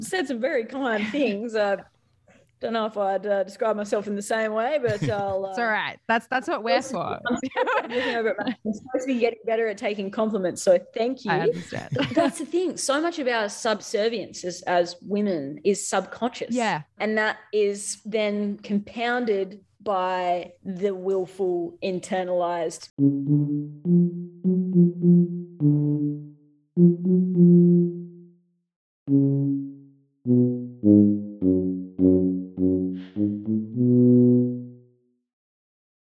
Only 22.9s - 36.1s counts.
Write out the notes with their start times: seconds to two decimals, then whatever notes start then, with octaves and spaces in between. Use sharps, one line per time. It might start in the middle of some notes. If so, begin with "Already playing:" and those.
23.00 C#3
23.28 D3
23.86 F3
24.45 F#3
24.74 F3
25.03 F3
25.61 D3
26.77 F3
27.07 F#3
27.36 F3
29.09 C#3
30.27 B2
30.84 G#2
31.42 F#2
32.00 F#2
32.59 F#2
33.17 G#2
33.47 A2
33.76 B2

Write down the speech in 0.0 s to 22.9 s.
said some very kind things. Uh, don't know if I'd uh, describe myself in the same way, but I'll. Uh, it's all right. That's that's what we're for. I'm supposed to be getting better at taking compliments, so thank you. I understand. that's the thing. So much of our subservience as, as women is subconscious. Yeah, and that is then compounded by the willful internalized